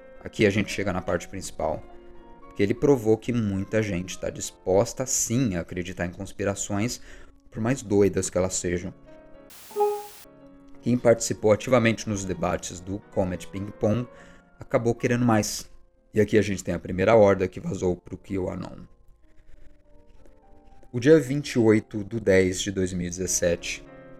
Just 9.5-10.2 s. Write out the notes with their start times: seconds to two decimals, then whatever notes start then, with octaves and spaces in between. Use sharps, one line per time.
9.71 A5
9.75 G#4
9.80 G#5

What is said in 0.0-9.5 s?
aqui a gente chega na parte principal, porque ele provou que muita gente está disposta sim a acreditar em conspirações, por mais doidas que elas sejam.